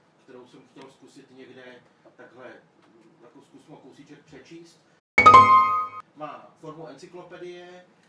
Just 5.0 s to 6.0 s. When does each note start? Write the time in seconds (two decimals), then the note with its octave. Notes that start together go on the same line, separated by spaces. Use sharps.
5.18 C#7
5.26 D#6
5.34 C6